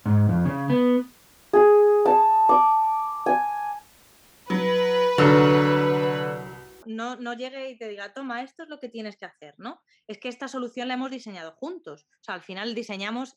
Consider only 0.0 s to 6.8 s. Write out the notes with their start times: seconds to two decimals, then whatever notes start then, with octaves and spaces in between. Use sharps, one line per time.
0.06 G#2
0.29 F2
0.45 C#3
0.70 B3
1.53 G#4
2.06 A5
2.49 D6
3.26 G#5
4.50 F#3 B4
5.18 C2 D3 F#3 F6 A6